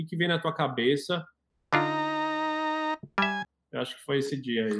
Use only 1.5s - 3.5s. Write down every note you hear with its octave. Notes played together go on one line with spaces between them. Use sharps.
D3 D4 D#4 F4 A#5
G3 E5 G#5